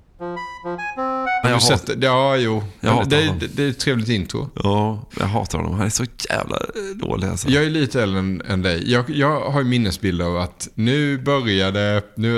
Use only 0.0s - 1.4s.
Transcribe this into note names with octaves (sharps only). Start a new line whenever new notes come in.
F3
B5
F3
G#5
C4
F#5